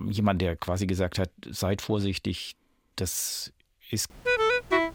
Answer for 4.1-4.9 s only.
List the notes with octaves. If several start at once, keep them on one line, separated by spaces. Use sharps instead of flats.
B4
A4
B4
E4 F#4